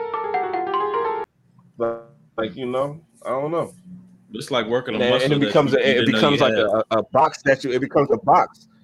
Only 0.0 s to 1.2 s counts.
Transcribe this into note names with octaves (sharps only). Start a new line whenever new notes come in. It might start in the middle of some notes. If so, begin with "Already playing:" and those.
Already playing: A4 A#4
A4 D6
G#4
G4 F#5
F#4
F4 F#5
G4
C6
G#4
A#4 C6
A4